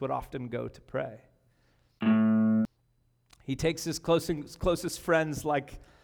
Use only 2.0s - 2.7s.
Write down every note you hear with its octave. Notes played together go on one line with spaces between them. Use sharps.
A2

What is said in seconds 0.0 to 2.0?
would often go to pray.